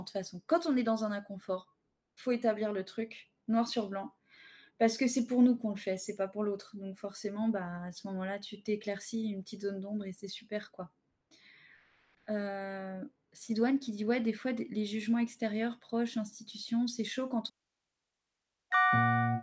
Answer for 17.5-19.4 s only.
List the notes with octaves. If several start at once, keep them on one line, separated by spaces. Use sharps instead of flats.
F#5 D6 F#6 A#6
A#2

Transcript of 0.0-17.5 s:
De toute façon, quand on est dans un inconfort, faut établir le truc noir sur blanc parce que c'est pour nous qu'on le fait, c'est pas pour l'autre. Donc forcément, bah, à ce moment-là, tu t'éclaircis une petite zone d'ombre et c'est super, quoi. Euh, Sidoine qui dit ouais, des fois les jugements extérieurs, proches, institutions, c'est chaud quand